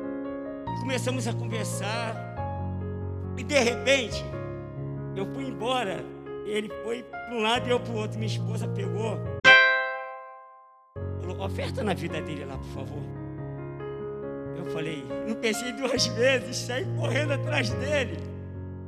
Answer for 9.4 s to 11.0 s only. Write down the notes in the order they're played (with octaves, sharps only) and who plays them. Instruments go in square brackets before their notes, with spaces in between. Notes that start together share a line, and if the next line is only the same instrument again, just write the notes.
[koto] C5 E5 G5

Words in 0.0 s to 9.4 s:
E começamos a conversar. E de repente, eu fui embora. Ele foi para um lado e eu para o outro. Minha esposa pegou,